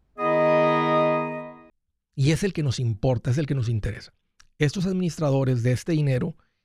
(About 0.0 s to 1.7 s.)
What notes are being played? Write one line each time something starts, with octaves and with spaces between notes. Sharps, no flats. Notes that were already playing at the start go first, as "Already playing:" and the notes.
D#3 B3 E4 G#4 D#5